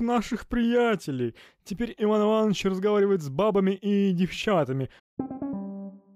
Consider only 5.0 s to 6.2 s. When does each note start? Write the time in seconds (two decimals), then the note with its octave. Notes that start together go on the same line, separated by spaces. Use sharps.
5.19 C4
5.30 C4
5.42 C#4
5.53 G3